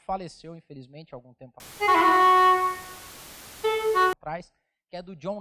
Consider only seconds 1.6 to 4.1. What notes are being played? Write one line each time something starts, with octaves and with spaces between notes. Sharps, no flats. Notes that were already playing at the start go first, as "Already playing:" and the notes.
G#4
F#4
E4
F#4
A4
F#4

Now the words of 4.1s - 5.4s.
atrás, que é do John